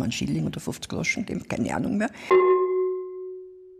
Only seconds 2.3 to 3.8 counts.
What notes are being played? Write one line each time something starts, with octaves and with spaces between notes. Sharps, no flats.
F#4